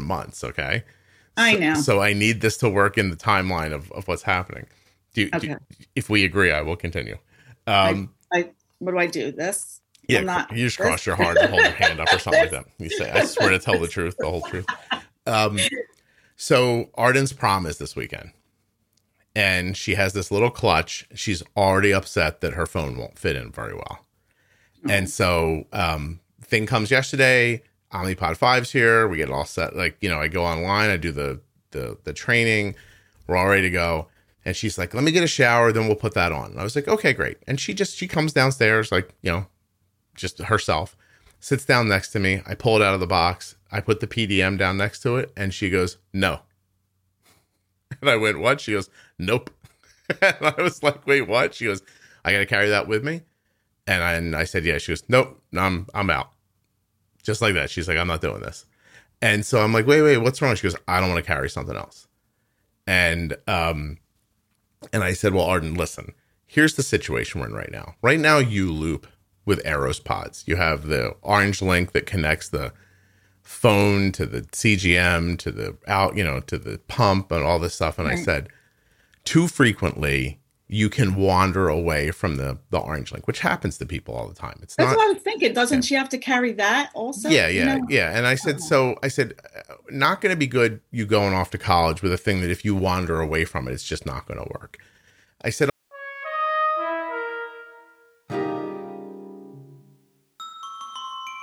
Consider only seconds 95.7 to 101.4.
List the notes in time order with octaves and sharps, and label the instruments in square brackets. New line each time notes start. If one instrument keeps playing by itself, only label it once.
[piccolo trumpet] C#5
D#5
E4
A#4
[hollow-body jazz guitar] C#3 G3 D#4 F4 G4 A#4
[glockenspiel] E6
C#6
C#6
C6
D7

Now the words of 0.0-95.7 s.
months, okay? I know. So I need this to work in the timeline of, of what's happening. Do you, do if we agree, I will continue. Um, I what do I do? This? yeah, not- you just cross your heart and hold your hand up or something like that. You say, "I swear to tell the truth, the whole truth." Um, so Arden's prom is this weekend, and she has this little clutch. She's already upset that her phone won't fit in very well, and so um, thing comes yesterday. Omnipod 5's here. We get it all set. Like you know, I go online. I do the the the training. We're all ready to go. And she's like, "Let me get a shower, then we'll put that on." And I was like, "Okay, great." And she just she comes downstairs, like you know, just herself, sits down next to me. I pull it out of the box. I put the PDM down next to it, and she goes, "No." And I went, "What?" She goes, "Nope." and I was like, "Wait, what?" She goes, "I got to carry that with me." And I, and I said, "Yeah." She goes, "Nope, I'm I'm out." Just like that. She's like, "I'm not doing this." And so I'm like, "Wait, wait, what's wrong?" She goes, "I don't want to carry something else." And um, and I said, "Well, Arden, listen. Here's the situation we're in right now. Right now, you loop with Eros pods. You have the OrangeLink that connects the phone to the CGM to the out, you know, to the pump and all this stuff. And I said, too frequently you can wander away from the the OrangeLink, which happens to people all the time. It's That's not what I was thinking. Doesn't she have to carry that also? yeah, You yeah, know? yeah. And I said, so I said, uh, not going to be good. You going off to college with a thing that if you wander away from it, it's just not going to work. I said,